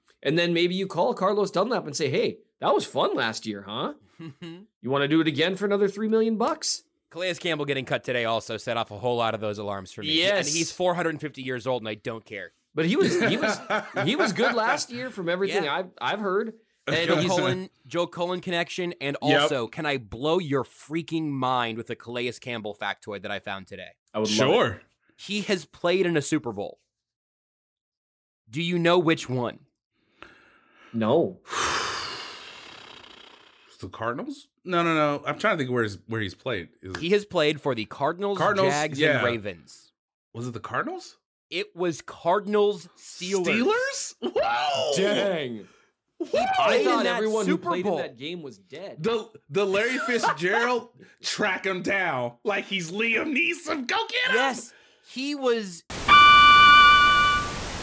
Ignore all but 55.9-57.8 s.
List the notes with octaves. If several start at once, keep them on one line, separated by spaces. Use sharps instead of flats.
D6 F#6